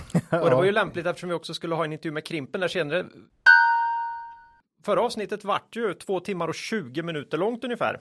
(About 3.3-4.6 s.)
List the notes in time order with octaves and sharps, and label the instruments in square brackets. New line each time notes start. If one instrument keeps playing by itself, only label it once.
[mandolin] A#5 F#6 G6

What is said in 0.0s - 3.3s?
Och det var ju lämpligt eftersom vi också skulle ha en intervju med Krimpen där senare.